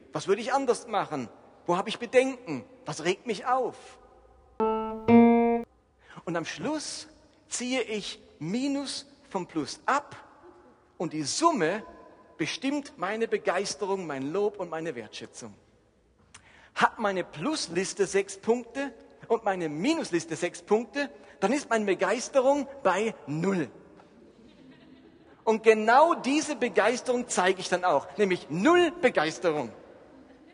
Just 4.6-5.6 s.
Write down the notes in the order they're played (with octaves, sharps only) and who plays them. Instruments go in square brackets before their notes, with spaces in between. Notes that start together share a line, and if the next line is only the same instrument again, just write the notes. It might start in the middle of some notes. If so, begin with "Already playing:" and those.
Already playing: [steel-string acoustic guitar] A3
A#3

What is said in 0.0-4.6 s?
Was würde ich anders machen? Wo habe ich Bedenken? Was regt mich auf?